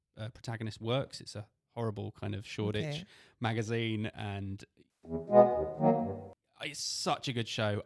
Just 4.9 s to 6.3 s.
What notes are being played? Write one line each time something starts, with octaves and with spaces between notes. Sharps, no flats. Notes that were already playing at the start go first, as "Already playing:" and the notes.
E2
B2 G#3 B3
D#2
D#3 F#3 A#3
G2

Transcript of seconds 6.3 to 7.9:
it's such a good show.